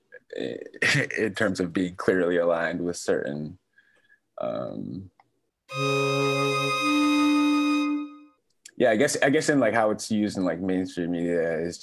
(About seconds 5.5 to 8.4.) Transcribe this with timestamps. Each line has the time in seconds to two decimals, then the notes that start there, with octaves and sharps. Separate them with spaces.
5.72 C#3 C5 D#6
6.81 D4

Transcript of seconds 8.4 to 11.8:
yeah, I guess I guess in like how it's used in like mainstream media is